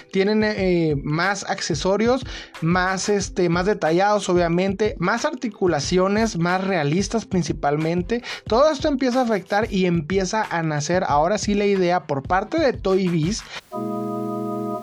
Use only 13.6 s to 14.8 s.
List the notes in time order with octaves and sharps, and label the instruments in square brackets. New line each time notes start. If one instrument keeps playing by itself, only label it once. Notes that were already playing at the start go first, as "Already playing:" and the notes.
[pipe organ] B2 G#3 A#3 E4 G#4